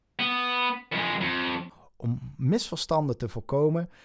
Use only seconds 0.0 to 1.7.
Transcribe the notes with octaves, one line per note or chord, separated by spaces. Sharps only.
B3
F2 G#3
F2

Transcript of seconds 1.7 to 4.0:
Om misverstanden te voorkomen